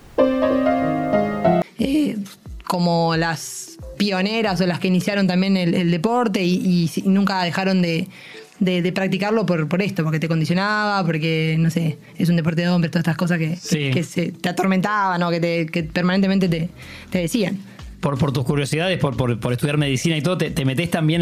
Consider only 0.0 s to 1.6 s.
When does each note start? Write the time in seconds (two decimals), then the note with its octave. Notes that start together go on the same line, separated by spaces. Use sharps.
0.18 C4 C5 D5
0.42 C#5 D#5
0.50 C4
0.66 D#5 F5
0.82 D#3
1.13 G#3 D#5 F5
1.44 F3 E5 F#5